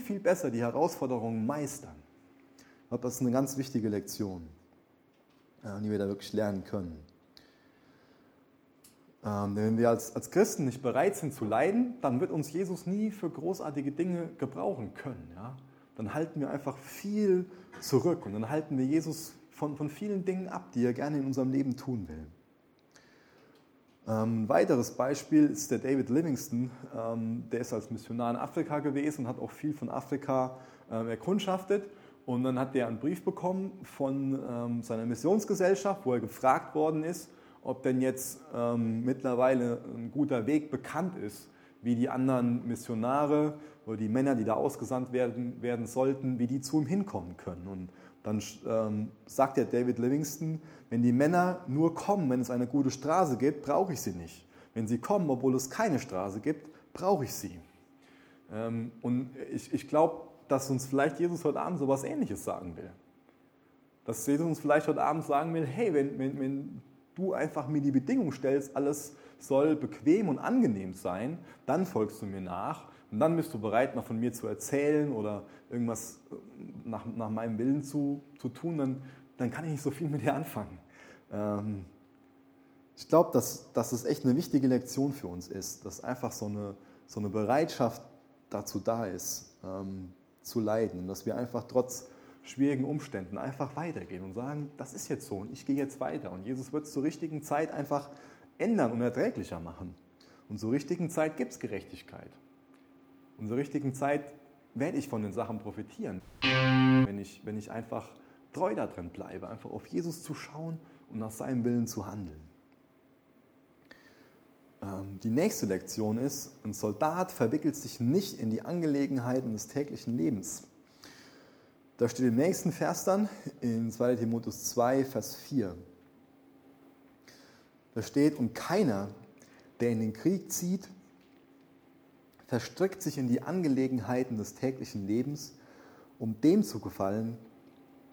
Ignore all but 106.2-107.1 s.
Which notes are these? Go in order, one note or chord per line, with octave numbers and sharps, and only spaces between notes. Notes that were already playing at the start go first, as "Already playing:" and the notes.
C3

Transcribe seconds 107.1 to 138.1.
wenn ich, wenn ich einfach treu darin bleibe, einfach auf Jesus zu schauen und nach seinem Willen zu handeln. Ähm, die nächste Lektion ist, ein Soldat verwickelt sich nicht in die Angelegenheiten des täglichen Lebens. Da steht im nächsten Vers dann in 2 Timotheus 2, Vers 4. Da steht, und keiner, der in den Krieg zieht, verstrickt sich in die Angelegenheiten des täglichen Lebens, um dem zu gefallen,